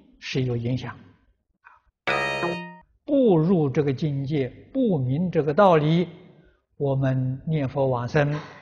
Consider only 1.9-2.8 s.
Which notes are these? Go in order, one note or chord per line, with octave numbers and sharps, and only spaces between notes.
C#2 G3 E4 D#5 F#5 A#5 D#6
F3